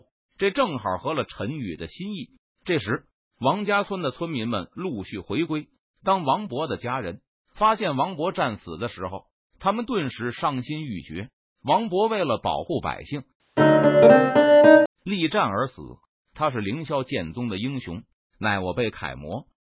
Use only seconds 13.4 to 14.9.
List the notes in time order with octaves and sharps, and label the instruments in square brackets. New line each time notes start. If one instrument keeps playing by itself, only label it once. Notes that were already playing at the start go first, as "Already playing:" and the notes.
[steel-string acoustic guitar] D2 D3 F#3 D#4
D4
A#3
C4
D4
D#4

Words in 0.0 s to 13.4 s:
这正好合了陈宇的心意。这时，王家村的村民们陆续回归。当王博的家人发现王博战死的时候，他们顿时伤心欲绝。王博为了保护百姓，